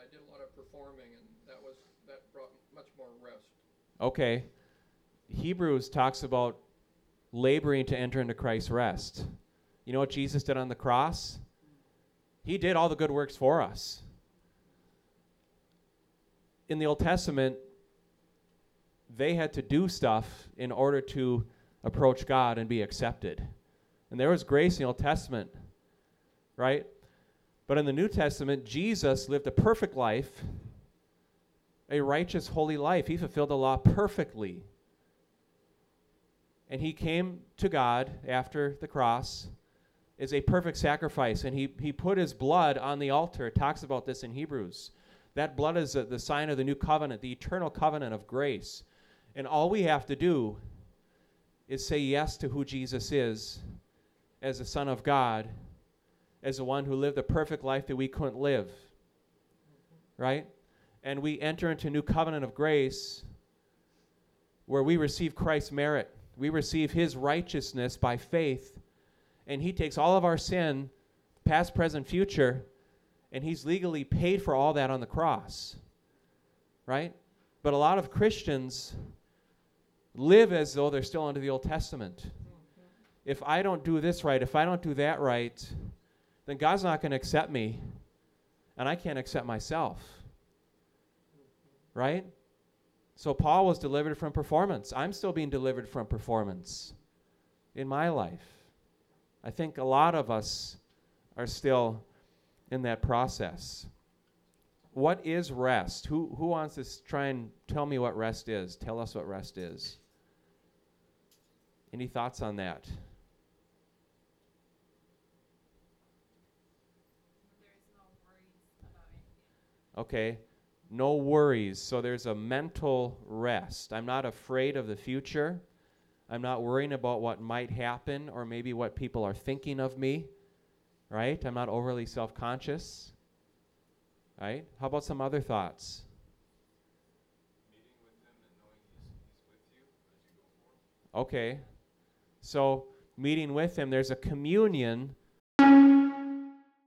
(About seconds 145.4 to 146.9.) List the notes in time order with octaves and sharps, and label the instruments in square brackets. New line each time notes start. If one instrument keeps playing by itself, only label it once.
[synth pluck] C#4